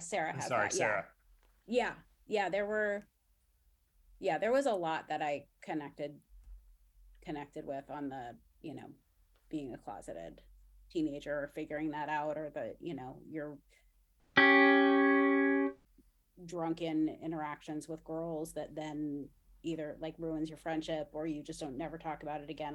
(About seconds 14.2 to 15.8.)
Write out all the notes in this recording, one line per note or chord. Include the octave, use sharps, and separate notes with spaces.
C#4 G4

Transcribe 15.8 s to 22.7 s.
drunken interactions with girls that then either like ruins your friendship or you just don't never talk about it again.